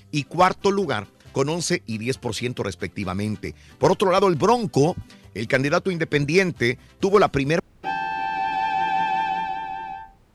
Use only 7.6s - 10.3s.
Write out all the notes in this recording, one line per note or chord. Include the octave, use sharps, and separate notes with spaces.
G5 A5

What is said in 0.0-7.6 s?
y cuarto lugar con 11 y 10% respectivamente. Por otro lado, el Bronco el candidato independiente tuvo la primera